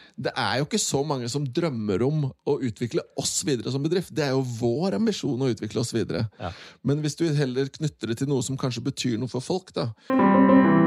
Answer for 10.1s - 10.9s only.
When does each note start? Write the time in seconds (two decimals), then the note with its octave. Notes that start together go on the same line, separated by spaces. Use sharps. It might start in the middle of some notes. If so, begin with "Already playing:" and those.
Already playing: C4
10.19 G3
10.34 C4
10.49 C4
10.64 E3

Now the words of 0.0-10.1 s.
Det er jo ikke så mange som drømmer om å utvikle oss videre som bedrift. Det er jo vår ambisjon å utvikle oss videre. Ja. Men hvis du heller knytter det til noe som kanskje betyr noe for folk, da.